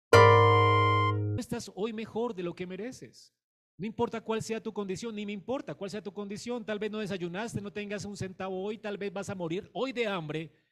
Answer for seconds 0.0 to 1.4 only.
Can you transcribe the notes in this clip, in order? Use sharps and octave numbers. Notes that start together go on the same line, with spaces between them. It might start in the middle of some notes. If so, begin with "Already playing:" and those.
G#2 A#4 D5 B5 C6 D6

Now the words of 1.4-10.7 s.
estás hoy mejor de lo que mereces. No importa cuál sea tu condición, ni me importa cuál sea tu condición. Tal vez no desayunaste, no tengas un centavo hoy, tal vez vas a morir hoy de hambre.